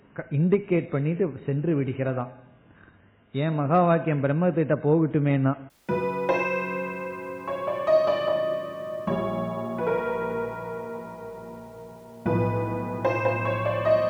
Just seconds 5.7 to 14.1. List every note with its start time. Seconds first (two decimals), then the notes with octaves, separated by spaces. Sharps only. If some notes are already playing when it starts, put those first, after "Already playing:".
5.89 F#2 C#3 F#3 B4
6.29 C5
7.47 C#5
7.67 D5
7.87 D#5
8.07 D5
8.27 D5
9.07 A#1 A#2 G3 C#5
9.78 B4
9.87 A#4
12.25 B1 A2 F3 B4
13.05 C5
13.25 C5
13.45 C#5
13.65 D5
13.85 D#5